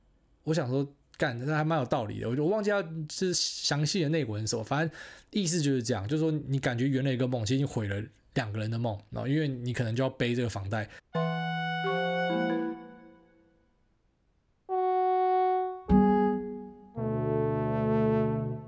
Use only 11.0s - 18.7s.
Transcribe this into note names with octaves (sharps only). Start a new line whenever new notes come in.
E3 B4 E5 F#5 C6
F3 G4 C#6
G#3 A#3 E4
E4 B4
F#4
G3 B3 G#4
D2 B2 A3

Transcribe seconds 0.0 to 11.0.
我想说，干，那还蛮有道理的。我就忘记他是详细的内文是什么，反正意思就是这样，就是说你感觉圆了一个梦，其实你毁了。两个人的梦，然后因为你可能就要背这个房贷，